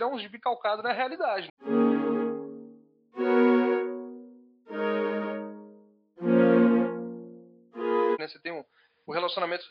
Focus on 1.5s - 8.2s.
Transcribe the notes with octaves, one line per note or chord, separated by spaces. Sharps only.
D#3 A#3 C#4 G#4
B3 F#4 A#4 C#5
G#3 D#4 A#4 C#5
F3 A#3 C#4
A#3 F4 G#4 B4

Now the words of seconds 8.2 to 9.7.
né? Você tem um, o relacionamento